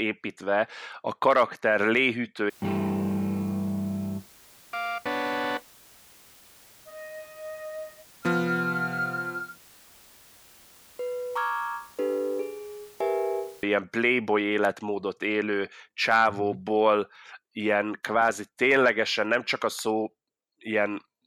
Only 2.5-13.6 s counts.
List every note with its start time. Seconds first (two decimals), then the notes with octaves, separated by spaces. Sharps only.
2.62 G2 E3 G3 A3
4.73 F5 D6
5.06 B3 D4 B4 C#5 F#5 A5
6.87 D#5
8.25 C3 F3 B3 F#5 F6
10.99 B4
11.36 A#5 C#6 D6 E6 F6 G#6
11.99 D4 G4 A4 B4
12.39 G#4
13.00 G4 A#4 B4 E5 G#5